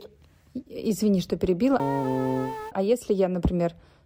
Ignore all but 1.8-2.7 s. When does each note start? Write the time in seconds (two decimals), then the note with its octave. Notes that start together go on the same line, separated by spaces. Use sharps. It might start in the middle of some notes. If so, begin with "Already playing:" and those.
Already playing: C#3 A#4
2.03 C3 A4